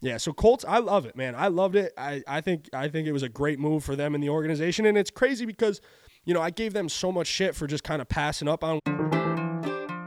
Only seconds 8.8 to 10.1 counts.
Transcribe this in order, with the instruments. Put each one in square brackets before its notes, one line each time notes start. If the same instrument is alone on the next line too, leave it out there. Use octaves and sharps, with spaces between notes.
[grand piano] D3 [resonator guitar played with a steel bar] F3
[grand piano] D#3
[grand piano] E3 [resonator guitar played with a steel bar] A3 D4 G4 C5
[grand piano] E3
[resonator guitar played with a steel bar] F3
A3 D4 G4 C5
F3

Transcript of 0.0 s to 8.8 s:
Yeah, so Colts, I love it, man. I loved it. I, I think I think it was a great move for them in the organization, and it's crazy because, you know, I gave them so much shit for just kind of passing up on